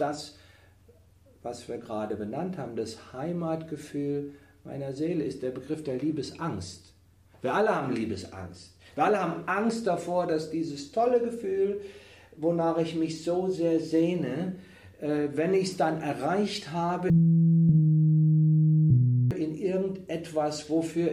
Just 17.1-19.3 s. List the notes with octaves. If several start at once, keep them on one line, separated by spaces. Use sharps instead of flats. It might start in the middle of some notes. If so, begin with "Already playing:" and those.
Already playing: E3
D#3
B2